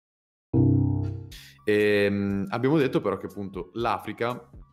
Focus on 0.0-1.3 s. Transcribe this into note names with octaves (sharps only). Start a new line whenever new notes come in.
C2 G2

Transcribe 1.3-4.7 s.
E, ehm, abbiamo detto però che appunto l'Africa